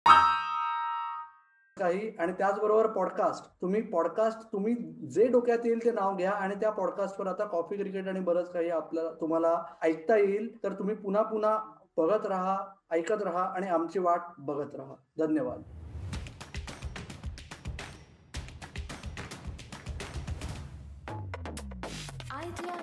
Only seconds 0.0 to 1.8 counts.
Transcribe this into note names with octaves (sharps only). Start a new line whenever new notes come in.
A#5 C#6 D#6 E6 G6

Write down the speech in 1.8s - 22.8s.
काही. आणि त्याचबरोबर पॉडकास्ट तुम्ही पॉडकास्ट तुम्ही जे डोक्यात येईल ते नाव घ्या आणि त्या पॉडकास्टवर आता कॉफी क्रिकेट आणि बरंच काही आपल्याला तुम्हाला ऐकता येईल. तर तुम्ही पुन्हा पुन्हा बघत राहा ऐकत राहा आणि आमची वाट बघत राहा. धन्यवाद. Idea